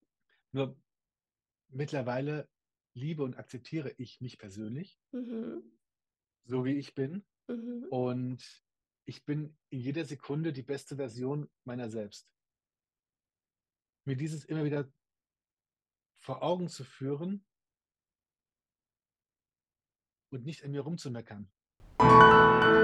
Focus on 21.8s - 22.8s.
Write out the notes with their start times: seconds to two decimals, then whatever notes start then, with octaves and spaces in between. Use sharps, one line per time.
22.00 E2 B2 A3 B5
22.09 C#6
22.21 F#6
22.31 E6
22.62 E3 A3 F#6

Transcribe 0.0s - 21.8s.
Nur mittlerweile liebe und akzeptiere ich mich persönlich, mhm. so wie ich bin. Mhm. Und ich bin in jeder Sekunde die beste Version meiner selbst. Mir dieses immer wieder vor Augen zu führen und nicht an mir rumzumeckern,